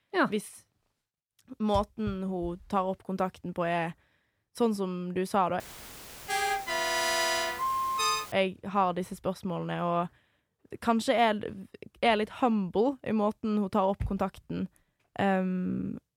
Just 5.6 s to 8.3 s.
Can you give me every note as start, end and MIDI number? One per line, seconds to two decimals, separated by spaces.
6.29 6.55 67
6.29 6.55 68
6.29 6.55 79
6.68 7.65 59
6.68 7.65 65
6.68 7.49 76
6.68 7.65 83
7.57 8.14 84
7.99 8.21 69
7.99 8.21 87